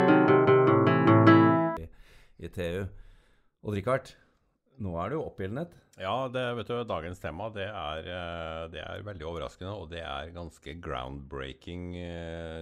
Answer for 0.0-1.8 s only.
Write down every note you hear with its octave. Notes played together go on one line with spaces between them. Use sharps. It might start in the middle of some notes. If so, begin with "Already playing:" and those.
Already playing: C3 F#3 F#4 A4 C5
D#3
C3
C3
A2
E3
A2
E3 E4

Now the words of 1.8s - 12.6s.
i, i TU. Odd-Rikard, nå er du oppildnet. Ja, det, vet du, dagens tema det er, eh, det er veldig overraskende, og det er ganske groundbreaking eh,